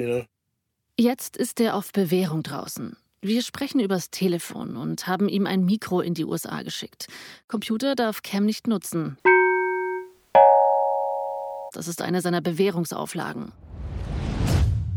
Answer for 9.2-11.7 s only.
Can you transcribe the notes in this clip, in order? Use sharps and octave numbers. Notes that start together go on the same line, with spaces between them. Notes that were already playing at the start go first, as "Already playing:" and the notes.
F#4 A#5 G6 C#7
C#5 D#5 F#5 G#5 A#5